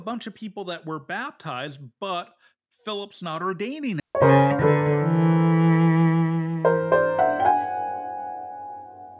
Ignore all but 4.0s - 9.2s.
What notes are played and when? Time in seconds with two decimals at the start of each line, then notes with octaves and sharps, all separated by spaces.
4.15 C#5
4.22 C#3 A#4 C5
4.62 D3 A4 B4
5.03 E3
6.65 A#4 C5
6.92 C5 D5
7.18 E5 F#5
7.40 G5
7.45 F#5 G#5